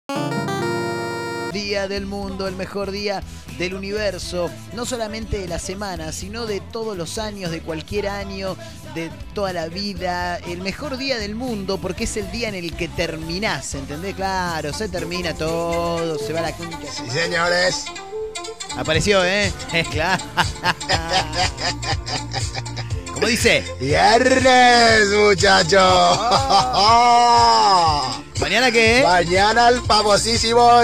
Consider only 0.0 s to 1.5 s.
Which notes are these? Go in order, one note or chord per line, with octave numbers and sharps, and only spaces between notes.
C#4
C#3 E3 D4
A#4
G2
G4
A#2 A#4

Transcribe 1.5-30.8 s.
día del mundo, el mejor día del universo, no solamente de la semana, sino de todos los años, de cualquier año, de toda la vida. El mejor día del mundo, porque es el día en el que terminás, ¿entendés? Claro, se termina todo, se va la concha. Sí, señores. Apareció, ¿eh? claro. ¿Cómo dice? Viernes, muchachos. ¿Mañana qué? Mañana el famosísimo